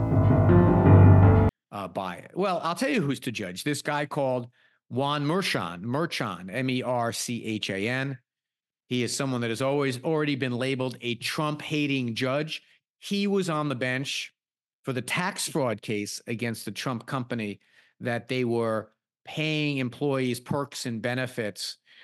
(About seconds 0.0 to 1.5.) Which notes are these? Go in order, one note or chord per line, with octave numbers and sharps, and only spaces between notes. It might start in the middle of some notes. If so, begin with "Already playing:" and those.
Already playing: A1
G1
G1
F3
G2
G1
G1
D2